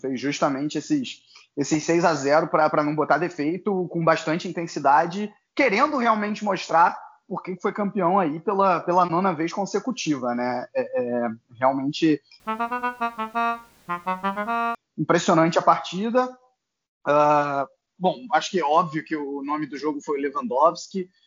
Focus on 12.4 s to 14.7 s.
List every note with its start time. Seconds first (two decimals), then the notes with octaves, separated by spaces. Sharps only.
12.47 A3
12.60 A#3
12.71 B3
12.83 B3
13.01 A#3
13.18 A3
13.36 A#3
13.89 F3
14.07 F#3
14.24 G3
14.36 G#3
14.47 A#3